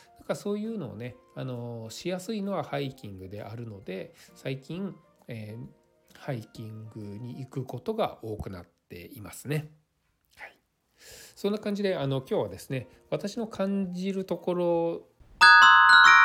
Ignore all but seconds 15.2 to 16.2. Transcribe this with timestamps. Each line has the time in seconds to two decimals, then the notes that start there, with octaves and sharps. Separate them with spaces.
15.41 A#5 D#6 F#6 G#6
15.62 C6 E6
15.89 F6 F#6
16.04 C#6 E6 A#6 D7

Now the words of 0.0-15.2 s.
なんかそういうのをねあのしやすいのはハイキングであるので最近、えー、ハイキングに行くことが多くなっていますね。はい、そんな感じであの今日はですね私の感じるところ